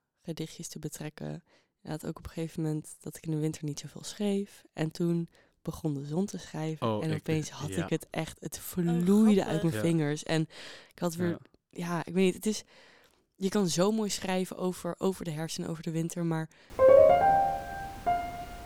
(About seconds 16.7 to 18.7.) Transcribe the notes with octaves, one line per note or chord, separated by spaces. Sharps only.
C5
C#5
D#5
F5
G5
F5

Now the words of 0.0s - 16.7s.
gedichtjes te betrekken, had ook op een gegeven moment dat ik in de winter niet zoveel schreef. En toen begon de zon te schrijven. Oh, en ik- opeens had ja. ik het echt, het vloeide uit mijn Ja. vingers. En ik had weer Ja. ja, ik weet niet, het is, je kan zo mooi schrijven over, over de herfst en over de winter, maar